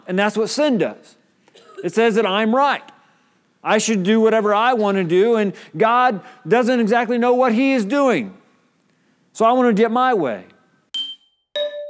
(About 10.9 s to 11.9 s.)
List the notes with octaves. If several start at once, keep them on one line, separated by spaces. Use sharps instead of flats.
G7
D5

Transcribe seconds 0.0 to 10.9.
And that's what sin does. It says that I'm right. I should do whatever I want to do, and God doesn't exactly know what He is doing. So I want to get my way.